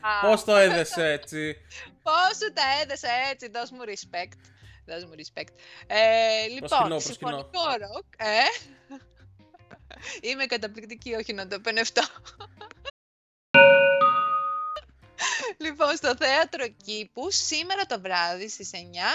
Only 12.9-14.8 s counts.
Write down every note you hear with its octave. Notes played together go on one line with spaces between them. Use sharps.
C#5 A#5 F#6 D7 D#7 F7
D#6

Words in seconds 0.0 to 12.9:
Πώς το έδεσε έτσι. Πώς τα έδεσε έτσι, δώσ' μου respect. Δώσ' μου respect. Ε, λοιπόν, συμφωνικό rock, ε. Είμαι καταπληκτική, όχι να το πενευτώ.